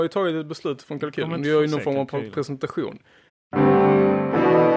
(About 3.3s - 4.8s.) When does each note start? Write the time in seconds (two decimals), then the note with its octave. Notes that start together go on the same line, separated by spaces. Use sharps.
3.53 G2 D3 A3 C4
4.33 B2 E3 B3 D4 A4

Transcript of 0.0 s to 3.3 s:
ju tagit ett beslut från kalkylen. Det gör ju någon form av presentation.